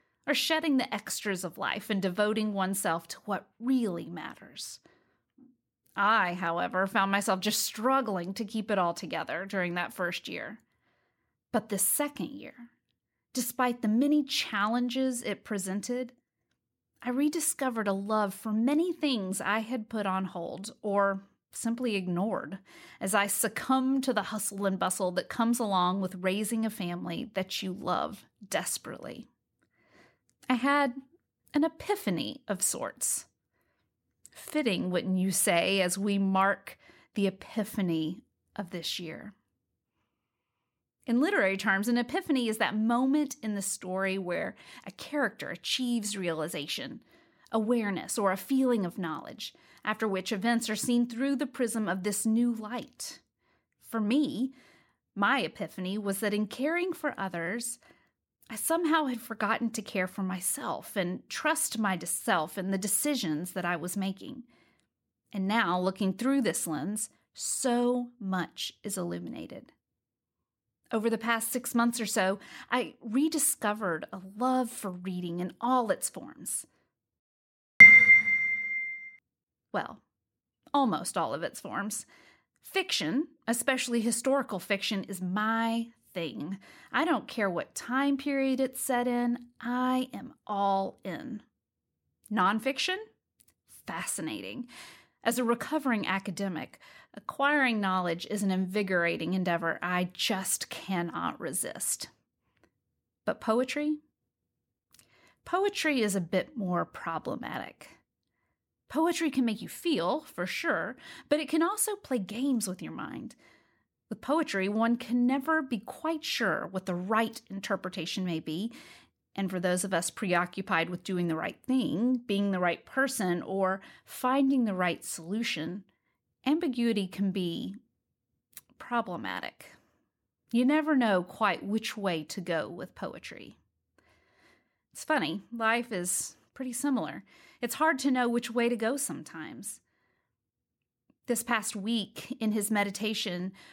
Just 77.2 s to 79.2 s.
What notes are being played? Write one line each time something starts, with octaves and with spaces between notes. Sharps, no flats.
C7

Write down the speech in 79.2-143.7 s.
Well, almost all of its forms. Fiction, especially historical fiction, is my thing. I don't care what time period it's set in, I am all in. Nonfiction? Fascinating. As a recovering academic, acquiring knowledge is an invigorating endeavor I just cannot resist. But poetry? Poetry is a bit more problematic. Poetry can make you feel, for sure, but it can also play games with your mind. With poetry, one can never be quite sure what the right interpretation may be, and for those of us preoccupied with doing the right thing, being the right person, or finding the right solution, ambiguity can be problematic. You never know quite which way to go with poetry. It's funny, life is pretty similar. It's hard to know which way to go sometimes. This past week, in his meditation,